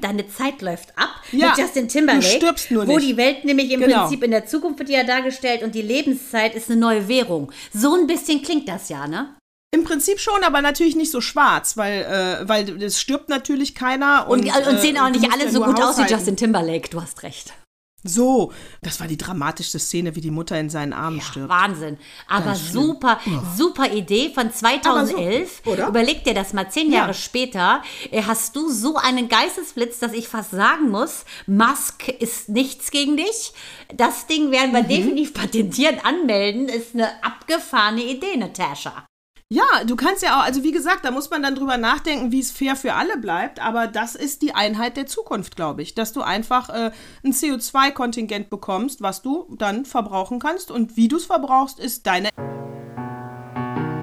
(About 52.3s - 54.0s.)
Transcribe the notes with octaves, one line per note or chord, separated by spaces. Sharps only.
A#2 C#3
B2
B2
B2 D#3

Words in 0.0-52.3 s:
Deine Zeit läuft ab Ja, mit Justin Timberlake. du stirbst nur Wo nicht. die Welt nämlich im Genau. Prinzip in der Zukunft wird die ja dargestellt und die Lebenszeit ist eine neue Währung. So ein bisschen klingt das ja, ne? Im Prinzip schon, aber natürlich nicht so schwarz, weil, äh, weil es stirbt natürlich keiner. Und, Und, und, sehen äh, auch nicht alle so gut aus wie haushalten. Justin Timberlake. Du hast recht. So, das war die dramatischste Szene, wie die Mutter in seinen Armen stirbt. Wahnsinn. Aber super, super Idee von Aber 2011. so, oder? Überleg dir das mal, zehn Ja. Jahre später äh, hast du so einen Geistesblitz, dass ich fast sagen muss, Musk ist nichts gegen dich. Das Ding werden Mhm. wir definitiv patentieren, anmelden. Ist eine abgefahrene Idee, Natascha. Ja, du kannst ja auch, also wie gesagt, da muss man dann drüber nachdenken, wie es fair für alle bleibt, aber das ist die Einheit der Zukunft, glaube ich, dass du einfach äh, ein CO2-Kontingent bekommst, was du dann verbrauchen kannst und wie du es verbrauchst, ist deine